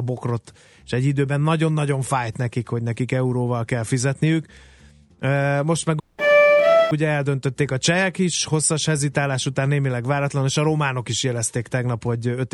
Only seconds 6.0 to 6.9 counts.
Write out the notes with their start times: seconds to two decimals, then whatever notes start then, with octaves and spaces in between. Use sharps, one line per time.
6.20 D5
6.61 E5